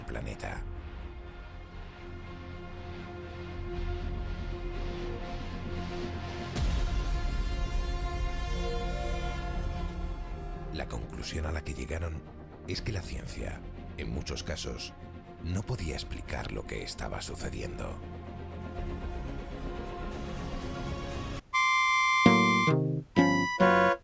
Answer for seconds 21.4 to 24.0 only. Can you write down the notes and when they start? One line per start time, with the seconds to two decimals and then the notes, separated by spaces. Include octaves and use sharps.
21.54 C6 D6
22.26 A2 F#3 A#3
22.67 C3 D#3
23.16 G1 F3 C#4 B5
23.60 F#1 F#3 F4 B4 C#5